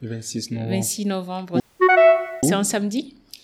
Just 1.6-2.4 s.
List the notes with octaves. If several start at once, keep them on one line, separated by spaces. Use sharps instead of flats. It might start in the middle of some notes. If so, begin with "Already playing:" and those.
F#4
F#5
E5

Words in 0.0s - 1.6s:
Le 26 novembre. 26 novembre.